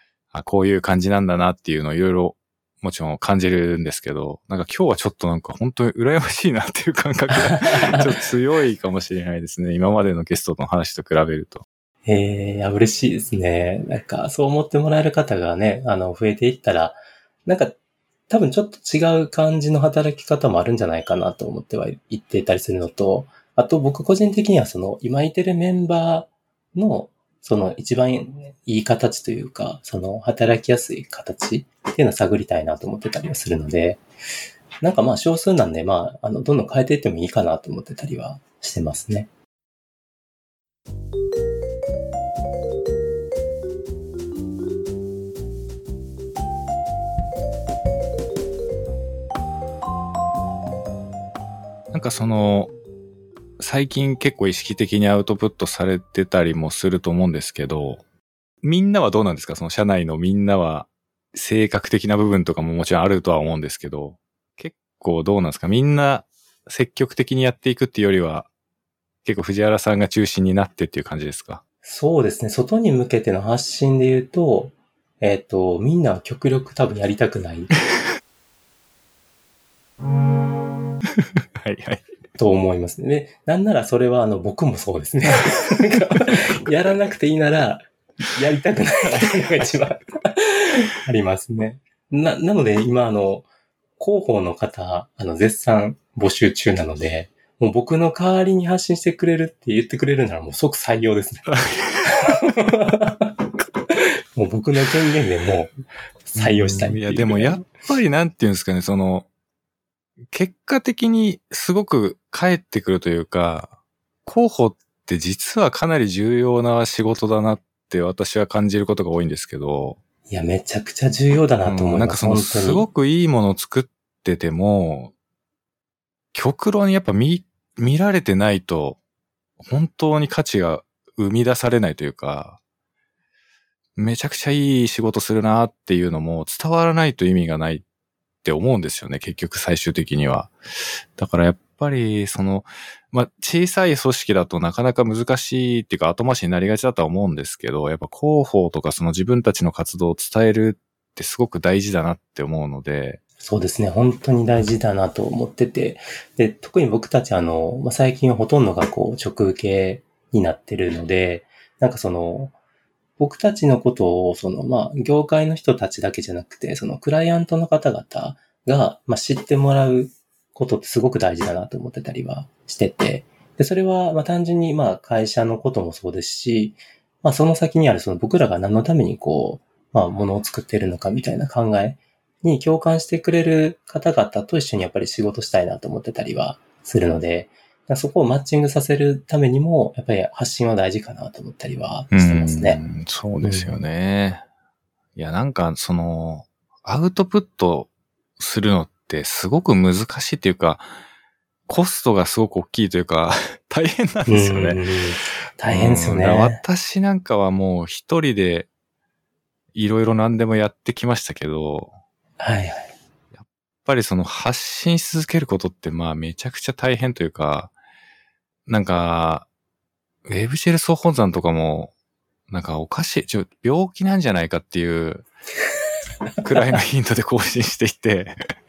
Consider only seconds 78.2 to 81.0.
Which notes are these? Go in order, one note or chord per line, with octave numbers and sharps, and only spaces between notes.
C#3 A#3